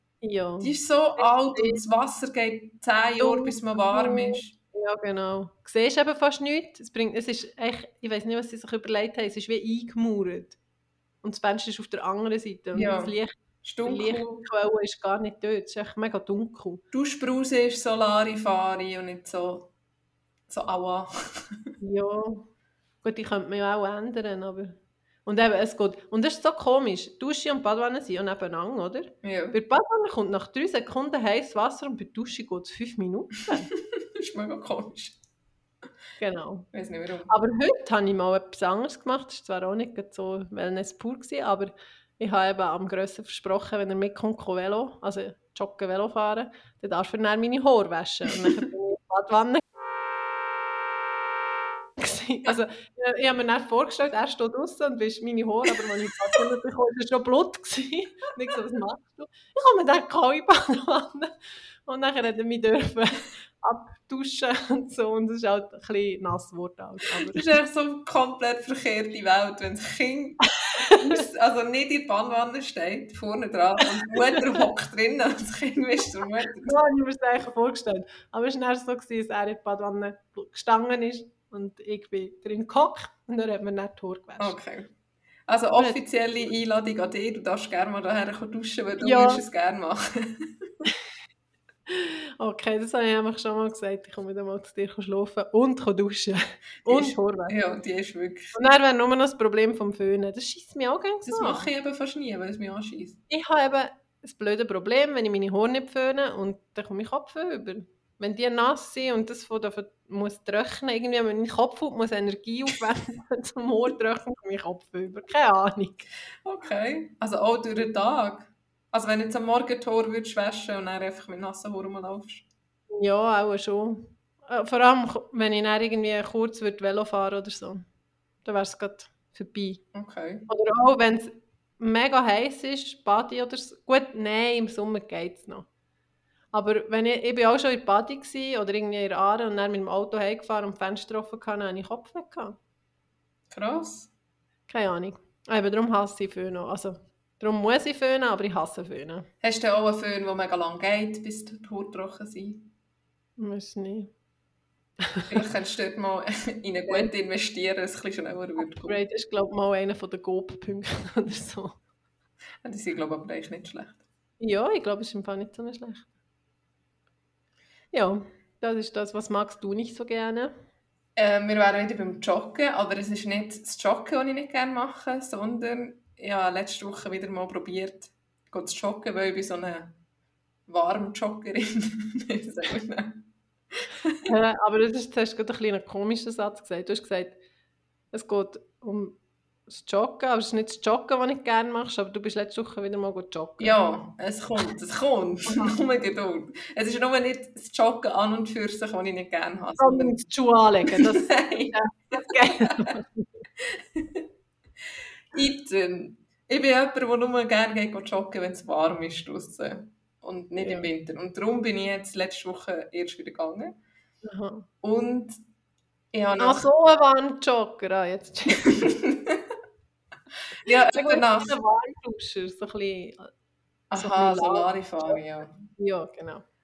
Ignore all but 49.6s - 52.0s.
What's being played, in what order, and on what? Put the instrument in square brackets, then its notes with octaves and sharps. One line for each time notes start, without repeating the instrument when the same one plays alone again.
[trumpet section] G4 A4 A#4 C5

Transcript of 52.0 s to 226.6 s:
gewesen. Also, ich, ich habe mir dann vorgestellt, er steht draußen und wischt meine Haare, aber als ich Badwanne bekomme, war schon Blut. Gewesen. Ich so, was machst du? Ich habe mir dann keine Badwanne. Und dann hat er mich dürfen abduschen und so. Und es ist halt ein bisschen nass geworden. halt, Aber Das ist echt so eine komplett verkehrte Welt, wenn das Kind also nicht in der Pannwanne steht, vorne dran, und die Mutter hockt drinnen und das Kind wischt der Mutter. So habe ich mir das eigentlich vorgestellt. Aber es war so, gewesen, dass er in der Badwanne gestanden ist und ich bin drin gehockt und dann hat man nicht die Haare gewaschen. Okay. Also offizielle Einladung an dich, du darfst gerne mal daher duschen, weil du Ja. würdest es gerne machen. Okay, das habe ich einfach schon mal gesagt. Ich komme dann mal zu dir schlafen und duschen. Und ist-. Ja, die ist wirklich... Und dann wäre nur noch das Problem vom Föhnen. Das schießt mich auch gerne Das so. mache ich eben fast nie, weil es mich anschießt. Ich habe eben ein blödes Problem, wenn ich meine Haare nicht föhne und dann komme ich Kopfweh über. Wenn die nass sind und das von davon muss trocknen, irgendwie, wenn mein Kopfhaut muss Energie aufwenden zum Haar trocknen, komme ich Kopfweh über. Keine Ahnung. Okay. Also auch durch den Tag. Also wenn du jetzt am Morgen Haare würdest waschen und dann einfach mit nassen Haaren rumlaufst. Ja, auch schon. Äh, Vor allem, wenn ich dann irgendwie kurz würde Velo fahren oder so. Dann wäre es gerade vorbei. Okay. Oder auch, wenn es mega heiß ist, Badi oder so. Gut, nein, im Sommer geht es noch. Aber wenn ich, ich bin auch schon in Badi gsi oder irgendwie in der Aare und dann mit dem Auto heimgefahren und Fenster offen hatte, dann hatte ich Kopfweh. gehabt. Krass. Keine Ahnung. Eben, darum hasse ich Föhn. Also, darum muss ich föhnen, aber ich hasse Föhnen. Hast du auch einen Föhn, der mega lang geht, bis die Haare trocken sind? Weiß nicht. Vielleicht kannst du dort mal in eine gute investieren, dass es ein bisschen schneller wird. Upgrade ist, glaube ich, mal einer der GOP-Punkte oder so. Die sind, glaube ich, aber eigentlich nicht schlecht. Ja, ich glaube, es ist im Fall nicht so schlecht. Ja, das ist das. Was magst du nicht so gerne? Ähm, wir wären wieder beim Joggen, aber es ist nicht das Joggen, das ich nicht gerne mache, sondern ich habe letzte Woche wieder mal probiert, zu joggen, weil ich bin so eine man das? äh, aber das ist, du hast gerade ein einen komischen Satz gesagt. Du hast gesagt, es geht um das Joggen, aber es ist nicht das Joggen, was ich gerne machst, aber du bist letzte Woche wieder mal gut joggen. ja, es kommt, es kommt. Nur Geduld. Es ist nur nicht das Joggen an und für sich, das ich nicht gerne habe. Sondern die Schuhe anlegen, das, Nein. das geht. Item. Ich bin jemand, der nur gerne geht joggen, wenn es warm ist draussen und nicht Ja. im Winter. Und darum bin ich jetzt letzte Woche erst wieder gegangen. Aha. Und ich habe Ach nach, so, ein Warmjogger, ah, jetzt ja, So etwa nach, ein Warmduscher, so ein bisschen, so aha, Solarifahren, ja. ja, genau.